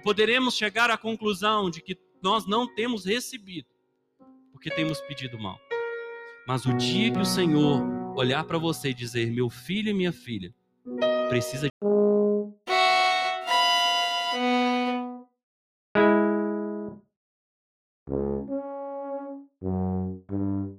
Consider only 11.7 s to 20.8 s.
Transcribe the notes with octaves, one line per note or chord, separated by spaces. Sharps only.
G#3
F#4 E5
F5 B5
B3
G#3 E4
C#2
C#4
F#2
G2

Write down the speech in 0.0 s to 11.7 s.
poderemos chegar à conclusão de que nós não temos recebido porque temos pedido mal. Mas o dia que o Senhor olhar para você e dizer: Meu filho e minha filha, precisa